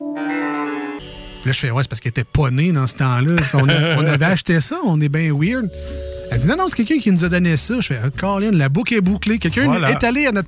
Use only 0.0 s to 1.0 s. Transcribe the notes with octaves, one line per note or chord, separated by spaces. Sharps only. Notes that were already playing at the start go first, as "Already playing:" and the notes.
Already playing: D4 E4
D#3
E3
D3
D3
C#3